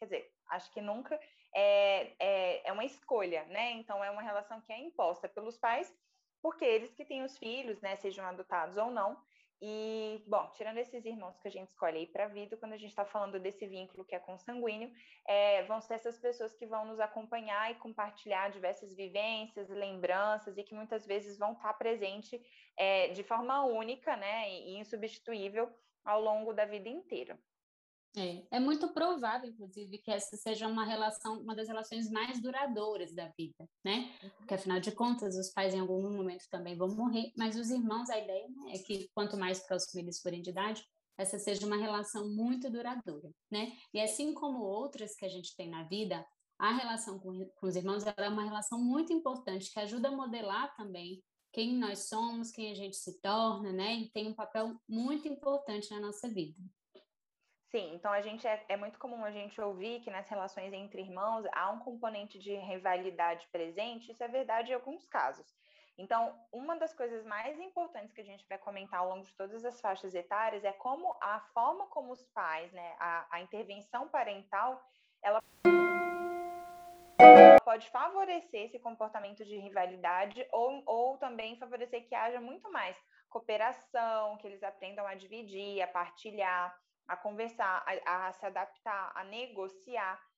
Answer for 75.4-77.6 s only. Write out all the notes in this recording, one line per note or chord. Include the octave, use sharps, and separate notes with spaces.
F4
D#4 F#4 B4 F#5
C#4 E4 G5